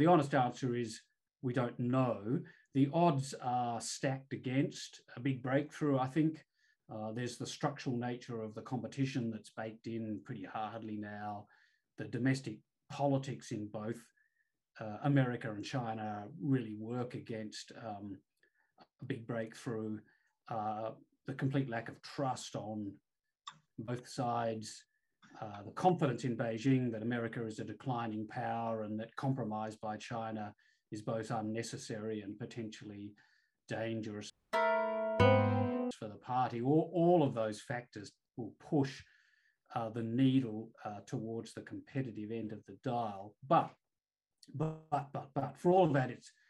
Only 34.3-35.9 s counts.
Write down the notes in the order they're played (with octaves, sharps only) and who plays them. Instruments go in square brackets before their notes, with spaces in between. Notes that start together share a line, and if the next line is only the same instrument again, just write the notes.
[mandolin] A3 E4 A#4
[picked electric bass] G#2 [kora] B3 [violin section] C4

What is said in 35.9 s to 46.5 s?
for the party. All, all of those factors will push uh, the needle uh, towards the competitive end of the dial. But, but, but, but for all of that, it's